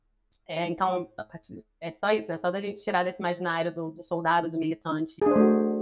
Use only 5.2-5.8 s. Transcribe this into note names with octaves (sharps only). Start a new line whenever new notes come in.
A3 D4 F#4 G#4 C5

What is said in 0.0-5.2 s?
É, então, é só isso, é só da gente tirar desse imaginário do, do soldado, do militante